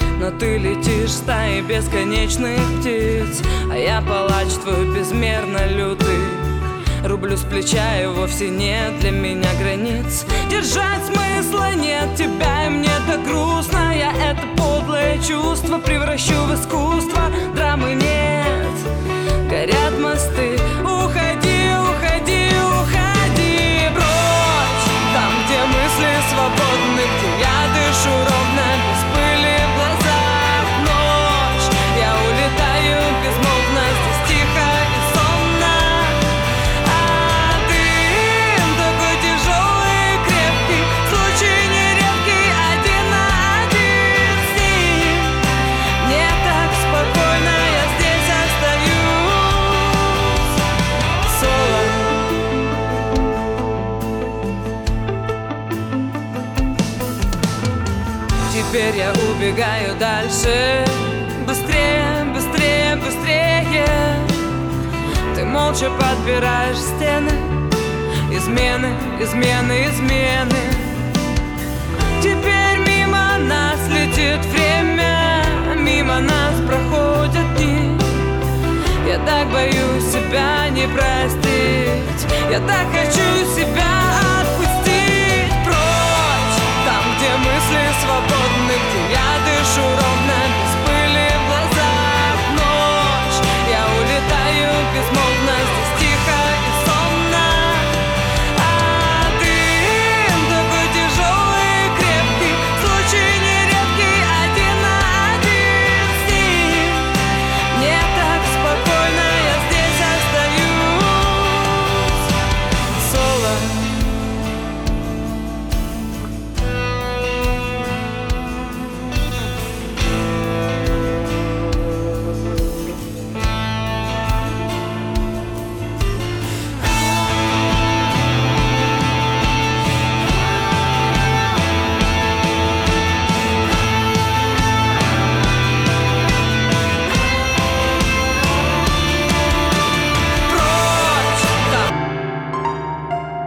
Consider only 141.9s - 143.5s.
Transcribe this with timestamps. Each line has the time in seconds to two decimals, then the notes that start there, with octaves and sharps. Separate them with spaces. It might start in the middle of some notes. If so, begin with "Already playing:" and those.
Already playing: D2 C3 D#3 A5
142.53 C6
142.65 A#5
143.11 F5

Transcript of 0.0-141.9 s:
Но ты летишь стаи бесконечных птиц А я палач твой безмерно лютый. Рублю с плеча и вовсе нет для меня границ. Держать смысла нет тебя и мне так грустно. Я это подлое чувство превращу в искусство. Драмы нет, горят мосты мысли свободны, где я дышу ровно. без Теперь я убегаю дальше. Быстрее, быстрее, быстрее. Ты молча подбираешь стены. Измены, измены, измены. Теперь мимо нас летит время. Мимо нас проходят дни. Я так боюсь себя не простить. Я так хочу себя отпустить мысли свободны, где